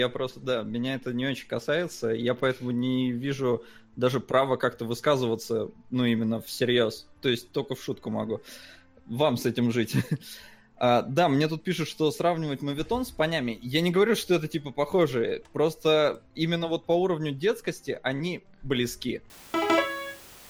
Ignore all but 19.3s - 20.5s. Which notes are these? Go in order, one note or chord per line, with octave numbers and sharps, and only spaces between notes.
E4
G#4
E4
C#5